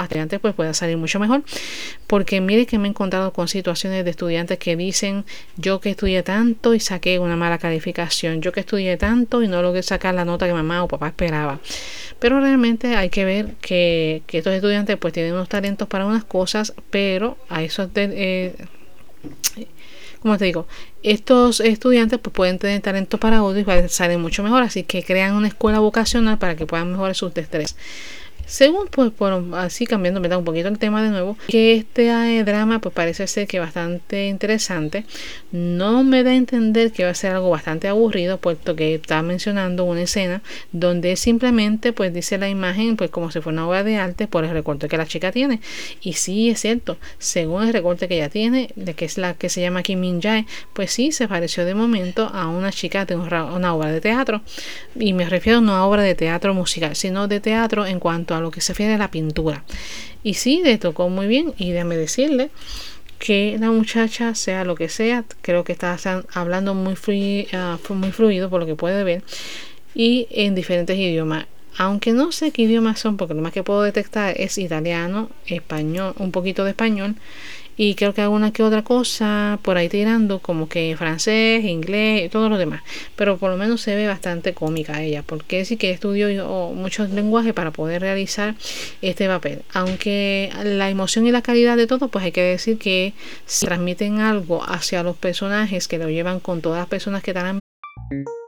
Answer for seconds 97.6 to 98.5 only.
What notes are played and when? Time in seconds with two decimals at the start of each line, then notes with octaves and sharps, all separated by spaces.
97.84 D6
97.97 A#1
98.11 C#3
98.26 A#4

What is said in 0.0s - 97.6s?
hasta antes pues pueda salir mucho mejor. Porque mire que me he encontrado con situaciones de estudiantes que dicen, yo que estudié tanto y saqué una mala calificación, yo que estudié tanto y no logré sacar la nota que mamá o papá esperaba. Pero realmente hay que ver que, estos estudiantes pues tienen unos talentos para unas cosas, pero a esos... Eh, como te digo, estos estudiantes pues, pueden tener talento para otros y salen mucho mejor, así que crean una escuela vocacional para que puedan mejorar sus destrezas. Según, pues, bueno, así cambiando, un poquito el tema de nuevo, que este eh, drama, pues parece ser que bastante interesante. No me da a entender que va a ser algo bastante aburrido, puesto que está mencionando una escena donde simplemente, pues, dice la imagen, pues, como si fuera una obra de arte por el recorte que la chica tiene. Y sí, es cierto, según el recorte que ella tiene, de que es la que se llama Kim Min Jae, pues sí, se pareció de momento a una chica de una obra de teatro. Y me refiero no a obra de teatro musical, sino de teatro en cuanto a lo que se refiere a la pintura. Y sí, le tocó muy bien y déjame decirle que la muchacha, sea lo que sea, creo que está hablando muy, ah, muy fluido por lo que puede ver y en diferentes idiomas. Aunque no sé qué idiomas son, porque lo más que puedo detectar es italiano, español, un poquito de español y creo que alguna que otra cosa por ahí tirando como que francés, inglés y todo lo demás. Pero por lo menos se ve bastante cómica ella porque sí que estudió muchos lenguajes para poder realizar este papel. Aunque la emoción y la calidad de todo pues hay que decir que si transmiten algo hacia los personajes que lo llevan con todas las personas que estarán